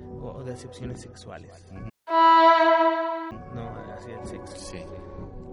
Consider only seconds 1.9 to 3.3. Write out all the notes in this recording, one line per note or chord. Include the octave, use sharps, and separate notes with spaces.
E4